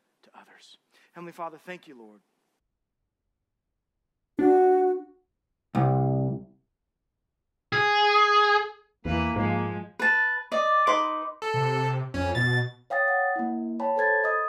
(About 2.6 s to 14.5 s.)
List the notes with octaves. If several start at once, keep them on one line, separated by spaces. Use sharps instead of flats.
D4 F#4
C2
G#4
E2 E3 A#3 B4
G#2 F3 G#3
B4 A5
D5 D#5
D#4 B4 C6 D6
A4
C3
F2 C#4
B2 A6
C#5 F5 G5 D#6 A6
F#5
A#3 E4
C#5 G5 A5 B5
A4 C5 B5 G#6 A6
D#5 D#6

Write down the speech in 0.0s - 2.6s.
to others. Heavenly Father, thank you, Lord,